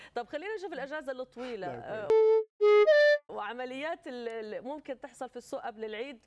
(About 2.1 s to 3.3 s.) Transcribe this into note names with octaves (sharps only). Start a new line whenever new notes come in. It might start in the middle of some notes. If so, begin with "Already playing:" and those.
Already playing: A4
G#4
D#5
D5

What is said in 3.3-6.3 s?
وعمليات اللي ممكن تحصل في السوق قبل العيد.